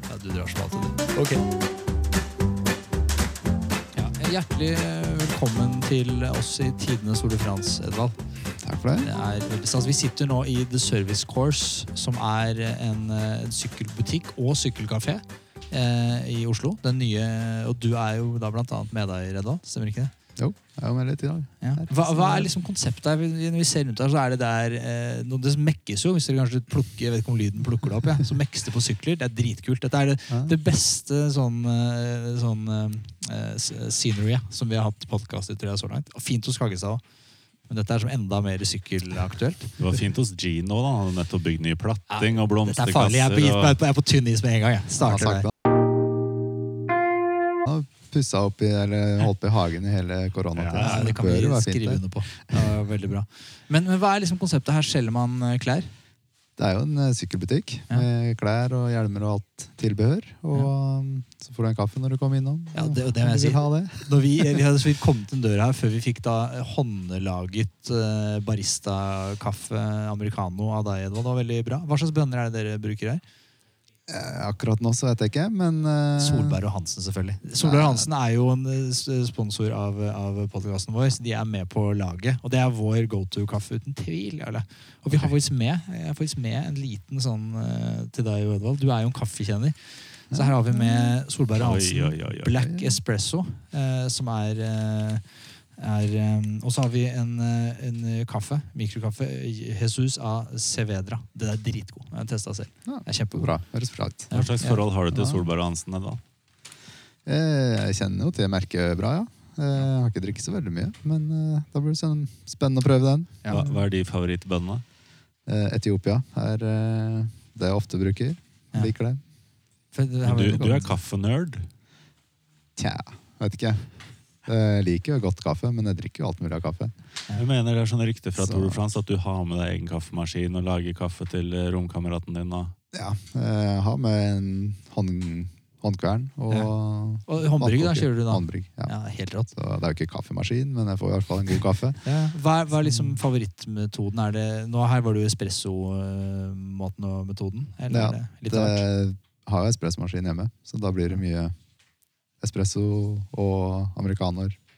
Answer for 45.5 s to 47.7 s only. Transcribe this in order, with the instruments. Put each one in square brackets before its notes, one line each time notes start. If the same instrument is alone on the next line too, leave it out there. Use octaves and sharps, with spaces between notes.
[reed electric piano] A#2 D#4 G4
[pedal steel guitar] F4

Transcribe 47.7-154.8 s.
han pussa opp i, eller holdt på i hagen i hele koronatiden. Ja, Ja, det kan vi skrive under på. Ja, veldig bra. Men, men hva er liksom konseptet her? Selger man eh, klær? Det er jo en eh, sykkelbutikk med klær og hjelmer og alt tilbehør. Og um, så får du en kaffe når du kommer innom. Ja, det- det må jeg si. ha det. Når vi, vi hadde så vidt kommet inn døra her før vi fikk da håndlaget uh, barista-kaffe americano av deg, Edvald. Det var veldig bra. Hva slags bønner er det dere bruker her? Eh, Akkurat nå så vet jeg ikke, men eh, Solberg og Hansen, selvfølgelig. Solberg og Hansen er jo en sponsor av, av podkasten vår. så De er med på laget. Og det er vår go to-kaffe, uten tvil. Jarle. Og vi har faktisk med, jeg har faktisk med en liten sånn til deg, Edvald. Du er jo en kaffekjenner. Så her har vi med Solberg Hansen oi, oi, oi. Black Espresso, eh, som er, eh, er eh, Og så har vi en, eh, en kaffe, mikrokaffe, Jesus av Cevedra. Den er dritgod. Jeg har testa selv. Ja, Det er kjempegod. bra. Høres bra ut. Hva slags forhold har du til Solberg Hansen? da? Eh, Jeg kjenner jo til merket bra, ja. Eh, Jeg har ikke drukket så veldig mye, men da blir det sånn spennende å prøve den. Ja. Hva, hva er de favorittbønnene? Eh, Etiopia er det jeg ofte bruker. Ja. Liker det. For det Du, du er kaffenerd. Tja, vet ikke. Jeg liker jo godt kaffe, men jeg drikker jo alt mulig av kaffe. Jeg mener det er sånn rykte fra Tour de France at du har med deg egen kaffemaskin og lager kaffe til eh, romkameraten din. Og Ja, jeg har med en hånd, håndkvern og Og håndbrygg, da, kjører du da? Håndbrygg, ja. Ja, helt rått. Så det er jo ikke kaffemaskin, men jeg får i hvert fall en god kaffe. Ja. Hva, er, hva er liksom favorittmetoden? Er det, nå Her var det jo espresso-måten og metoden. Eller Ja, det litt det? Har jo espressomaskin hjemme, så da blir det mye espresso og amerikaner,